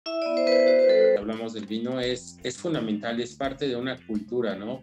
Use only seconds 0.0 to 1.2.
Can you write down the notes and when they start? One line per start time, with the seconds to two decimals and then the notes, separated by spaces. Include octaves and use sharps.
0.06 E4 E5
0.22 B3 D5
0.37 C5
0.46 B3 B4
0.52 C5
0.67 F#4 C5
0.79 B4
0.88 G3 A4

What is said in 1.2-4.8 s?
hablamos del vino, es, es fundamental, es parte de una cultura, ¿no?